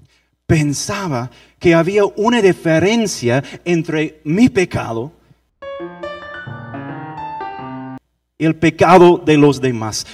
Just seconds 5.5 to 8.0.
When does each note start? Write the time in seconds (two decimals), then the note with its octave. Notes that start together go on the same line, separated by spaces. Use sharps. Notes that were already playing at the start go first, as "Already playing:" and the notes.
5.62 C#5
5.79 F3
6.03 D5
6.22 A6
6.34 F#6
6.47 D#1
6.74 C#3
6.89 D#3
7.17 A5
7.41 G4
7.58 C3